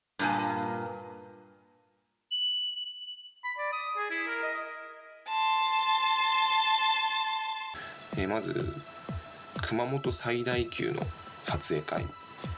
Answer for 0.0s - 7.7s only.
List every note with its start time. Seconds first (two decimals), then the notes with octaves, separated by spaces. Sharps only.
0.19 G2 A#2 G#5
2.31 F#7
3.44 B5
3.58 D5
3.73 D#6
3.97 G#4
4.10 E4
4.27 A#4
4.43 D#5
5.28 A5 C6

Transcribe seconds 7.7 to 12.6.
えー、まず熊本最大級の撮影会